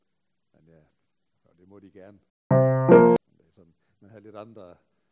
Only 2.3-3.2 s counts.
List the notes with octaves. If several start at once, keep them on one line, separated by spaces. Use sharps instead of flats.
C3
F3 A#3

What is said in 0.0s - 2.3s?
Men ja, Og det må de gerne.